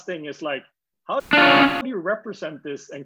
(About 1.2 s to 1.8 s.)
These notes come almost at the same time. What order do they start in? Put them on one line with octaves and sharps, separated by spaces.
D4 F4 C#5 C#4